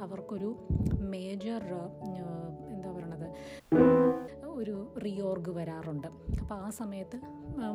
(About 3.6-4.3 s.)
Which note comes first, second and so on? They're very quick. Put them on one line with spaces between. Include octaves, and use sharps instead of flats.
E3 B3 C4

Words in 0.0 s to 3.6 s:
അവർക്കൊരു മേജർ എന്താ പറയണത്